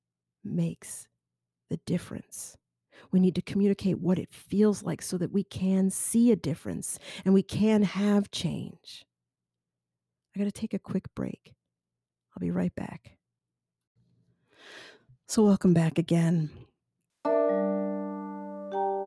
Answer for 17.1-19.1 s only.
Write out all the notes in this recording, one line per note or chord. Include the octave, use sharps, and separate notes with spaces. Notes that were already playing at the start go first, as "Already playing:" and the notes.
D4 A#4 E5
G3
G4 G5 A#5